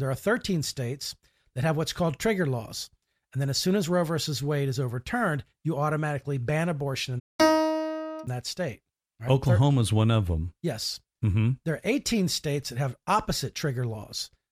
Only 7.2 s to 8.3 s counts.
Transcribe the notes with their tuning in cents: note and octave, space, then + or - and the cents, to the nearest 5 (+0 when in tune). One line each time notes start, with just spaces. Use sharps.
D#4 +20